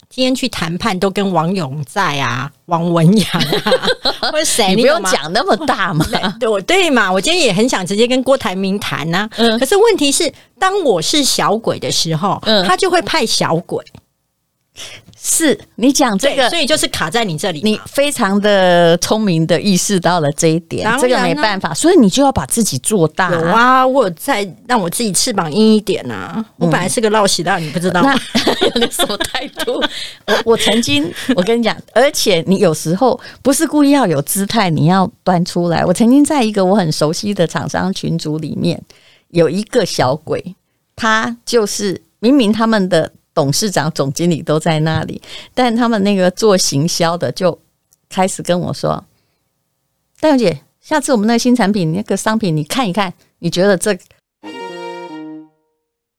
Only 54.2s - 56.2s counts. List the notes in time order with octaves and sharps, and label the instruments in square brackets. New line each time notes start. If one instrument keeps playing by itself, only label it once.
[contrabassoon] G#2 [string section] A#4 A#5
[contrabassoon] C3
F#3
F3
D#3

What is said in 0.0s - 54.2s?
今天去谈判都跟王勇在啊、 王文洋啊，或者谁？你不用讲那么大嘛？对，我对嘛？我今天也很想直接跟郭台铭谈呐。嗯，可是问题是，当我是小鬼的时候，嗯，他就会派小鬼。是你讲这个，所以就是卡在你这里。你非常的聪明的意识到了这一点，这个没办法，所以你就要把自己做大。有啊，我有在让我自己翅膀硬一点啊。我本来是个闹喜的，你不知道？那那什么态度？我我曾经，我跟你讲，而且你有时候不是故意要有姿态，你要端出来。我曾经在一个我很熟悉的厂商群组里面，有一个小鬼，他就是明明他们的。董事长、总经理都在那里，但他们那个做行销的就开始跟我说：“戴小姐，下次我们那个新产品、那个商品，你看一看，你觉得这